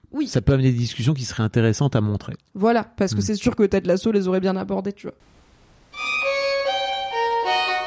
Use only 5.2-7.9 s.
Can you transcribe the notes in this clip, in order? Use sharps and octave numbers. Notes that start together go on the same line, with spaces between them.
D6 D#6
C#5
G5
A#4
F#4 D#5